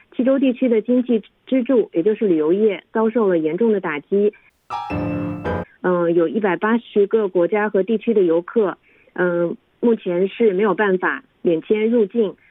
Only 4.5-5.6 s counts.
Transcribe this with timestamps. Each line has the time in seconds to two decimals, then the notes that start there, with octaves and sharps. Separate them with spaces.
4.70 G5 G#5 A#5 D6 E6
4.90 A1 G2 D3 F3 E7
5.44 F#1 G2 F3 G#4 B4 G6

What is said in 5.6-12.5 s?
嗯，有一百八十个国家和地区的游客，嗯，目前是没有办法免签入境。